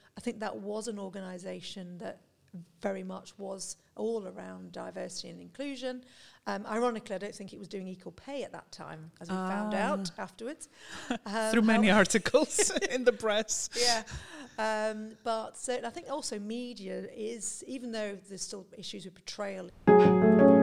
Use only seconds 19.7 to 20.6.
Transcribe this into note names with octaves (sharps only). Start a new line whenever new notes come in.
F#3 G#4
F#3
A3
C#4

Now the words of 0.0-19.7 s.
I think that was an organisation that very much was all around diversity and inclusion. Um, ironically, I don't think it was doing equal pay at that time, as we found ah. out afterwards. Um, Through many articles in the press. Yeah. Um, but so I think also media is, even though there's still issues with portrayal